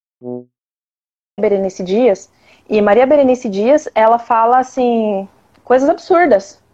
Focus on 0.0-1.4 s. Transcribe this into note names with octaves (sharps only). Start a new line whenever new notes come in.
B2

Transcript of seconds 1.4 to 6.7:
Berenice Dias, e Maria Berenice Dias, ela fala, assim, coisas absurdas,